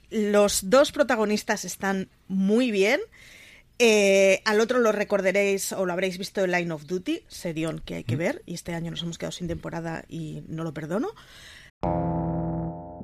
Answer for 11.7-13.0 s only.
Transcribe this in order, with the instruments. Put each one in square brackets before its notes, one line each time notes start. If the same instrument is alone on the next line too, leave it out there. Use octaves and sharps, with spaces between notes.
[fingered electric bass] B1 E3 [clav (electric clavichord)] F2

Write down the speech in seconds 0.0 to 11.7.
Los dos protagonistas están muy bien. Eh, al otro lo recordaréis o lo habréis visto en Line of Duty, serión que hay que ver, y este año nos hemos quedado sin temporada y no lo perdono.